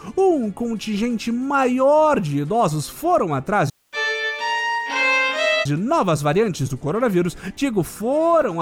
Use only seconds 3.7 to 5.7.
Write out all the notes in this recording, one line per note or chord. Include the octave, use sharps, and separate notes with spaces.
A4 D5
A#5
C#4 C5
D#5 E5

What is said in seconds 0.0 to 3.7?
um contingente maior de idosos foram atrás